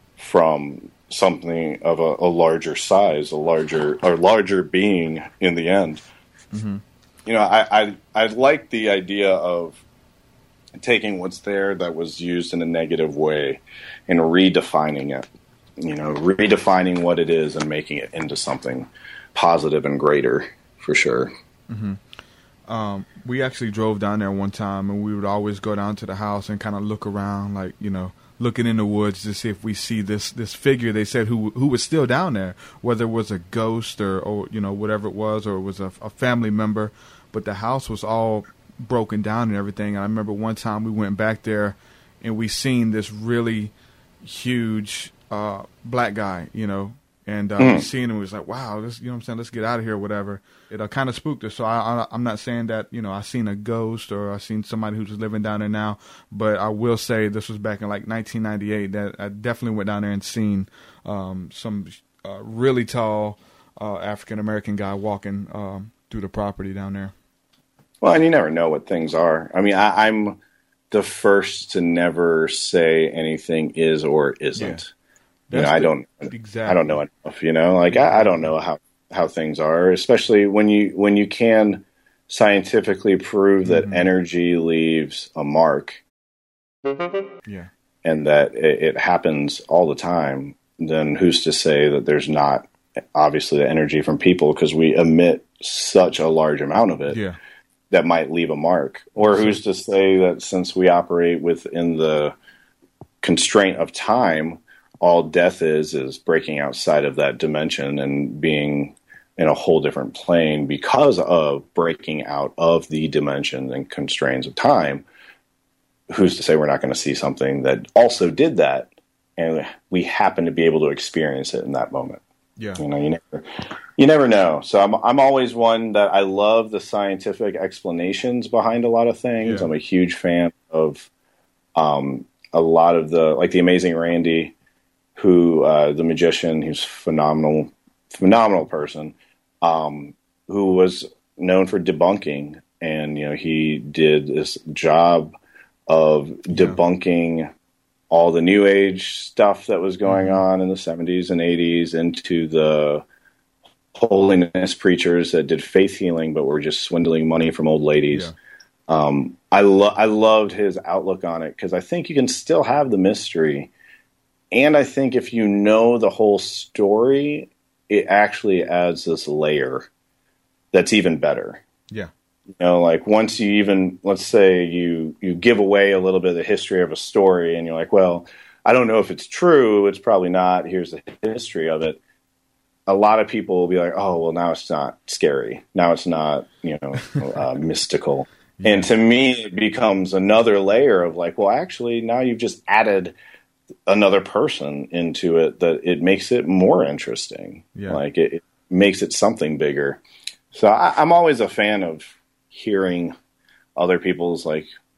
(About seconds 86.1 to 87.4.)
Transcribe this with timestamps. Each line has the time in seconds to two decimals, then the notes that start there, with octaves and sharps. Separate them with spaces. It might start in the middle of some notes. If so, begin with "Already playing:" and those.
86.85 C#3
87.00 F3
87.14 G3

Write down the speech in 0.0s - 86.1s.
from something of a, a larger size, a larger or larger being in the end. Mm-hmm. You know, I, I I like the idea of taking what's there that was used in a negative way and redefining it you know, redefining what it is and making it into something positive and greater for sure. hmm Um, we actually drove down there one time, and we would always go down to the house and kind of look around, like you know, looking in the woods to see if we see this this figure. They said who who was still down there, whether it was a ghost or or you know whatever it was, or it was a, a family member. But the house was all broken down and everything. And I remember one time we went back there and we seen this really huge uh, black guy, you know, and uh, mm. we seen him. We was like, wow, this, you know what I'm saying? Let's get out of here, whatever. It uh, kind of spooked us. So I, I, am not saying that you know I seen a ghost or I seen somebody who's living down there now, but I will say this was back in like 1998 that I definitely went down there and seen um, some uh, really tall uh, African American guy walking um, through the property down there. Well, and you never know what things are. I mean, I, I'm the first to never say anything is or isn't. Yeah. You know, I don't exactly. I don't know enough. You know, like I, I, don't know how how things are, especially when you when you can scientifically prove that mm-hmm. energy leaves a mark.